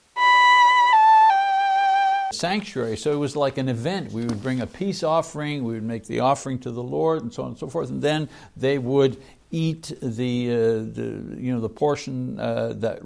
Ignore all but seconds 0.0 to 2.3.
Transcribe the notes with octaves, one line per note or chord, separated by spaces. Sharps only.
B5
A5
G5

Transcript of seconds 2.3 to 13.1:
sanctuary. So it was like an event. We would bring a peace offering, we would make the offering to the Lord, and so on and so forth, and then they would eat the, uh, the, you know, the portion uh, that